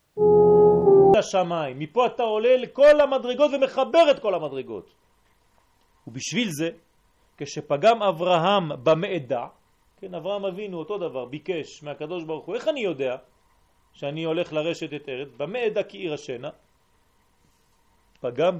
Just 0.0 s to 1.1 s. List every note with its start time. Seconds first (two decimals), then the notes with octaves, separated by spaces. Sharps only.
0.18 E2 C3 F3 G#4
0.83 D#2 C#3 F3 G4